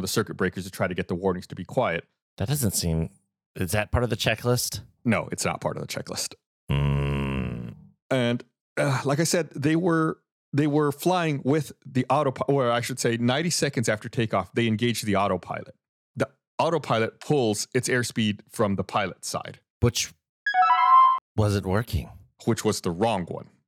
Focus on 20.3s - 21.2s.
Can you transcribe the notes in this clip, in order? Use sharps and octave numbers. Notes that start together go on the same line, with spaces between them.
G#6
F#5
E6
B5
C6